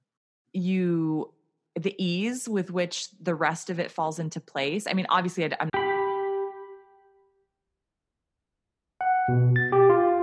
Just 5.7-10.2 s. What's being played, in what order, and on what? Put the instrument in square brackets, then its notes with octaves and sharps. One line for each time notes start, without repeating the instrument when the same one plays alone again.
[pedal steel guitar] G4 B5
[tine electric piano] F#5
B2
A6
G4
F4